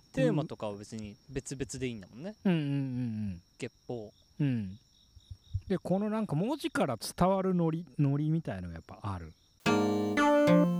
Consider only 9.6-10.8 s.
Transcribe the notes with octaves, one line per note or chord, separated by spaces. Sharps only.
G#2 A#3 D4
D4 A4
F3